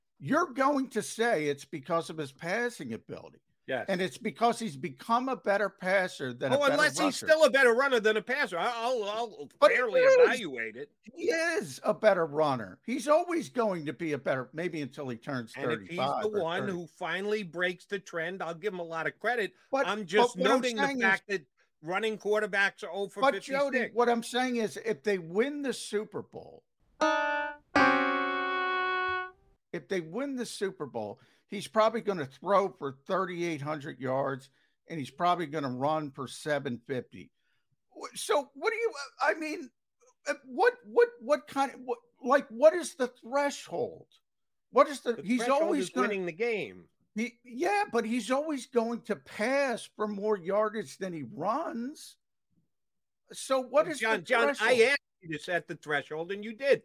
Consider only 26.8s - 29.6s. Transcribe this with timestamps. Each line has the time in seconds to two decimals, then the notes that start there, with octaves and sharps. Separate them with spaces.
27.01 D4 D#4
27.76 C4 C#4 F#4 G4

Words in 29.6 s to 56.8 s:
if they win the Super Bowl, he's probably going to throw for 3,800 yards, and he's probably going to run for 750. So, what do you? I mean, uh, what, what, what kind of, what, like, what is the threshold? What is the? The he's always going winning the game. He, yeah, but he's always going to pass for more yardage than he runs. So, what is John? the John? I asked you to set the threshold, and you did.